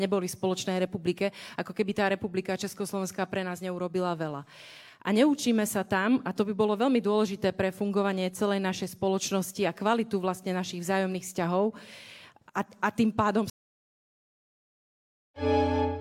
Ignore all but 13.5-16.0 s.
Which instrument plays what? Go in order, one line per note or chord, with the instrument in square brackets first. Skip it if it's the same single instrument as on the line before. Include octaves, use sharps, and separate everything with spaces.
[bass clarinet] F2 [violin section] D4 A4 G#5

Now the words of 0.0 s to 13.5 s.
neboli v spoločnej republike, ako keby tá republika Československá pre nás neurobila veľa. Uh, a neučíme sa tam, a to by bolo veľmi dôležité pre fungovanie celej našej spoločnosti a kvalitu vlastne našich vzájomných vzťahov, a, a tým pádom